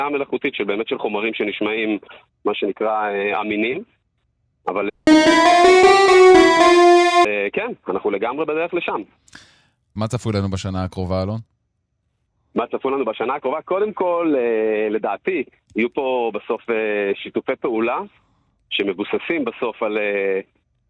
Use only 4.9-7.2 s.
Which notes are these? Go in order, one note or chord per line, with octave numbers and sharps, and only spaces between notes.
D#4
E4
F4
F#4
G4
F#4
E4
F4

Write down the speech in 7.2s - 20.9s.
uh, כן, אנחנו לגמרי בדרך לשם. מה צפוי לנו בשנה הקרובה, אלון? מה צפוי לנו בשנה הקרובה? קודם כל, לדעתי, יהיו פה בסוף שיתופי פעולה שמבוססים בסוף על, אה,